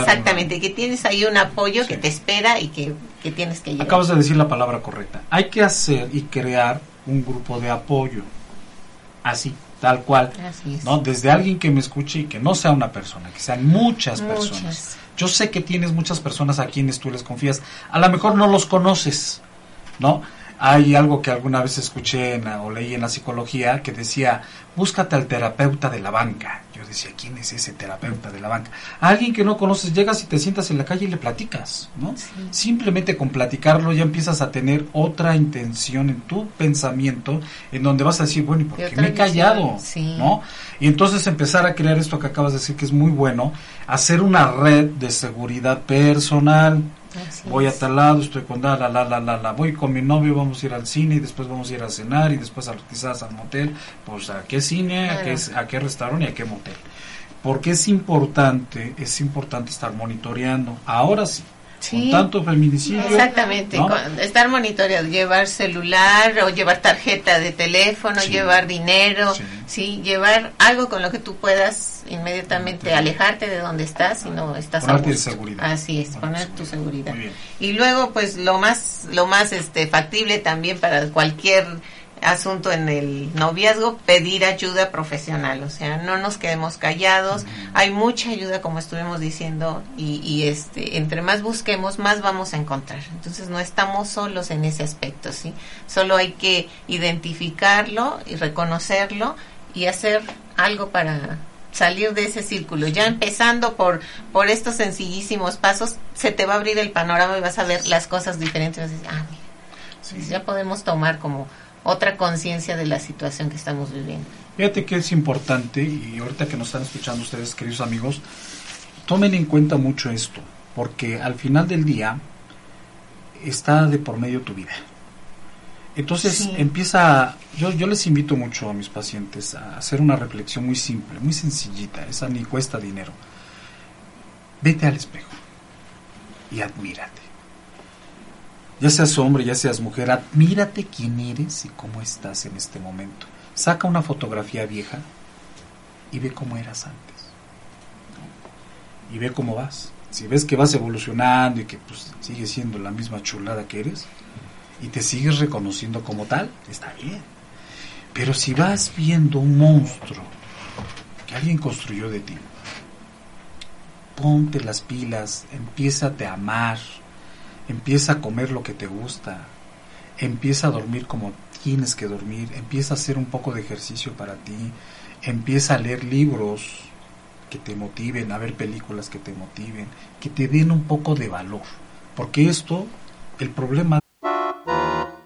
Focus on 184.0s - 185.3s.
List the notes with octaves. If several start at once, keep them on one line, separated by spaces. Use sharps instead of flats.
D4 F4 F#4 E5
D#2 E3 F4 B4 A#5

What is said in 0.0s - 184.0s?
exactamente, que tienes ahí un apoyo Sí. que te espera y que, que tienes que llegar. Acabas de decir la palabra correcta. Hay que hacer y crear un grupo de apoyo. Así, tal cual. Así es. ¿no? Desde alguien que me escuche y que no sea una persona, que sean muchas, Muchas. personas. Yo sé que tienes muchas personas a quienes tú les confías. A lo mejor no los conoces, ¿no? Hay algo que alguna vez escuché en la- o leí en la psicología que decía, búscate al terapeuta de la banca. Yo decía, ¿quién es ese terapeuta de la banca? A alguien que no conoces, llegas y te sientas en la calle y le platicas, ¿no? Simplemente con platicarlo ya empiezas a tener otra intención en tu pensamiento, en donde vas a decir, bueno, ¿y por qué me he callado? sí. ¿No? Y entonces empezar a crear esto que acabas de decir que es muy bueno, hacer una red de seguridad personal. Así Voy a tal lado, estoy con la, la, la, la, la, la, voy con mi novio, vamos a ir al cine y después vamos a ir a cenar y después a, quizás al motel. Pues a qué cine, a qué, a qué restaurante y a qué motel. Porque es importante, es importante estar monitoreando. Ahora sí, Sí. con tanto feminicidio. Exactamente, ¿no? con- estar monitoreado, llevar celular o llevar tarjeta de teléfono, Sí. llevar dinero, Sí. sí. llevar algo con lo que tú puedas inmediatamente alejarte de donde estás y no estás Ponerte seguridad. Así es, Ponerte poner tu seguridad. seguridad. Muy bien. Y luego pues lo más lo más este factible también para cualquier asunto en el noviazgo pedir ayuda profesional, o sea, no nos quedemos callados, hay mucha ayuda como estuvimos diciendo y, y este entre más busquemos más vamos a encontrar. Entonces no estamos solos en ese aspecto, ¿sí? Solo hay que identificarlo y reconocerlo y hacer algo para salir de ese círculo. Ya empezando por por estos sencillísimos pasos, se te va a abrir el panorama y vas a ver las cosas diferentes. Vas a decir, ah, mira, pues ya podemos tomar como otra conciencia de la situación que estamos viviendo. Fíjate que es importante, y ahorita que nos están escuchando ustedes, queridos amigos, tomen en cuenta mucho esto, porque al final del día está de por medio tu vida. Entonces Sí. empieza, yo, yo les invito mucho a mis pacientes a hacer una reflexión muy simple, muy sencillita, esa ni cuesta dinero. Vete al espejo y admírate. Ya seas hombre, ya seas mujer, admírate quién eres y cómo estás en este momento. Saca una fotografía vieja y ve cómo eras antes. Y ve cómo vas. Si ves que vas evolucionando y que pues, sigues siendo la misma chulada que eres y te sigues reconociendo como tal, está bien. Pero si vas viendo un monstruo que alguien construyó de ti, ponte las pilas, empieza a amar, empieza a comer lo que te gusta, empieza a dormir como tienes que dormir, empieza a hacer un poco de ejercicio para ti, empieza a leer libros que te motiven, a ver películas que te motiven, que te den un poco de valor. Porque esto, el problema